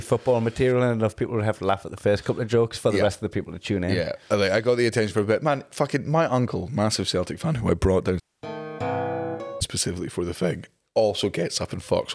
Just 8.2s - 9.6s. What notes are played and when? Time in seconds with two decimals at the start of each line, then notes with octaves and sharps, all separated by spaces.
8.43 D#3 A3
8.80 G#2 C3 E3 G#3
9.40 C#5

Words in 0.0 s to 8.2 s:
football material and enough people would have to laugh at the first couple of jokes for the Yeah. rest of the people to tune in Yeah, I like, I got the attention for a bit. Man, fucking my uncle, massive Celtic fan, who I brought down